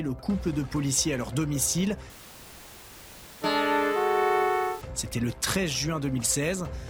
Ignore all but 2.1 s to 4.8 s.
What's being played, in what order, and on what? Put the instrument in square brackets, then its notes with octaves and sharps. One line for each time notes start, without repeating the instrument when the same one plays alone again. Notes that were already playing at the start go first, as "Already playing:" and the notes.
[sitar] G#3 [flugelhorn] D4 [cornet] A4
[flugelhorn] F#4